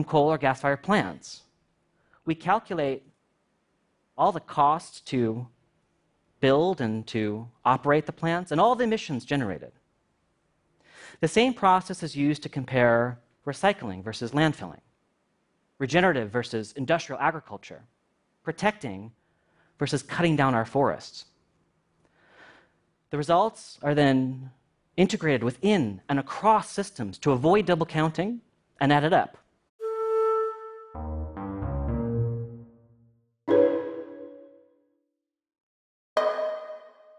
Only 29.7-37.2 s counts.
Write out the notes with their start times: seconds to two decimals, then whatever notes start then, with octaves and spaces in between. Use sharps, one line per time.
29.80 A4
30.94 D#2
31.37 G2
31.62 C#2
31.88 A#2
33.48 D4 E4 G#4 B4 C#5
36.17 D#5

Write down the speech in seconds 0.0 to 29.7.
coal or gas fired plants. We calculate all the costs to build and to operate the plants and all the emissions generated. The same process is used to compare recycling versus landfilling, regenerative versus industrial agriculture, protecting versus cutting down our forests. The results are then integrated within and across systems to avoid double counting and added up